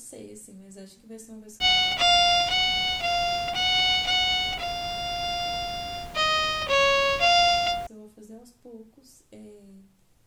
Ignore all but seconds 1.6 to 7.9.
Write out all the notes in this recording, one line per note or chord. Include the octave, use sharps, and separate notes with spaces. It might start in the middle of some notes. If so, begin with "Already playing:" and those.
Already playing: F#5
F5
F#5
F5
F#5
F#5
F5
D#5
C#5
F5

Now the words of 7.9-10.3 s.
que eu vou fazer aos poucos. É,